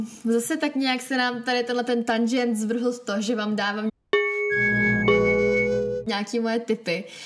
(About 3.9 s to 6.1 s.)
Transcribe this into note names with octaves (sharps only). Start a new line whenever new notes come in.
G#4 C#7
A#1 B2 G#3 G#6
G#4 B4